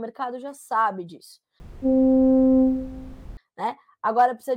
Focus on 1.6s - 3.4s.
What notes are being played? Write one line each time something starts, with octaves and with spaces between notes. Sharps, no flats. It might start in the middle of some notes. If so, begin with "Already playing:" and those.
C4